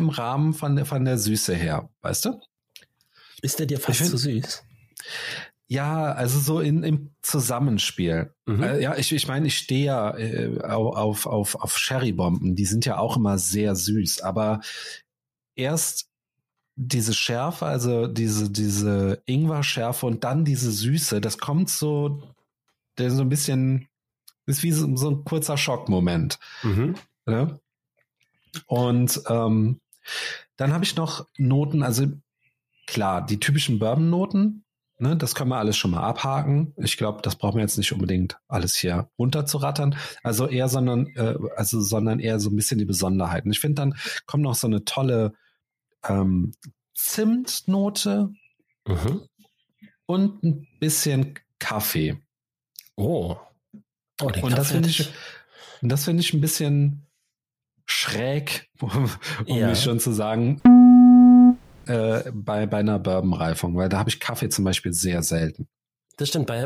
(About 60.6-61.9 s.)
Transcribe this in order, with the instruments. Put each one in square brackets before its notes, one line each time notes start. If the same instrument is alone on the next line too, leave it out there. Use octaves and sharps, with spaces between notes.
[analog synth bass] B3